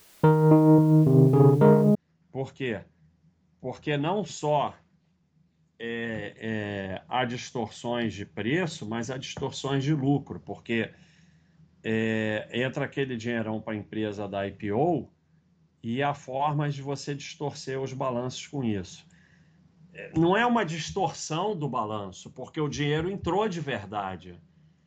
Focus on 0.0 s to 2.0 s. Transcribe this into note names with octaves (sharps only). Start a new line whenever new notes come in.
D#3 A#4
D#4
D#3
C3
D3 G#4
G#3 A#4